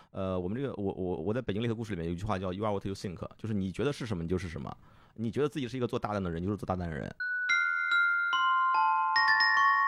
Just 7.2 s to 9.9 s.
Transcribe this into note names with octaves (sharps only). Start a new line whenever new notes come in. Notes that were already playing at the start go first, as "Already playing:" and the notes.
Already playing: F#6
F6 C7
F6
C6
A5
C#6 A#6
A6
A#6
C#6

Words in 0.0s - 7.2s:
呃，我们这个我我我在北京猎头故事里面有一句话叫 “You are what you think”，就是你觉得是什么你就是什么。你觉得自己是一个做大单的人，就是做大单的人；